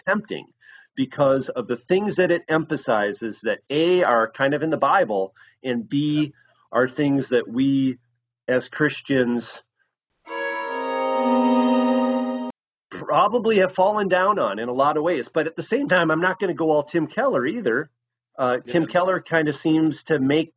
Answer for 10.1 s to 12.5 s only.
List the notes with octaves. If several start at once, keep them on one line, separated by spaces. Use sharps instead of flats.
E4 A#4 C#5
C4 G#4 D#5 A#5
B3